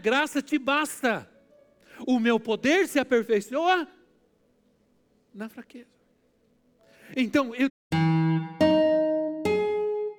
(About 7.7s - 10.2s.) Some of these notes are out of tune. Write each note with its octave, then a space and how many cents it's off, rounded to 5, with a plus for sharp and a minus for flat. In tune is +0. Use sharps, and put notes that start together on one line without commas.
E3 -35
D#4 +5
G#4 +20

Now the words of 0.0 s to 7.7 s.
graça te basta. O meu poder se aperfeiçoa na fraqueza. Então, eu,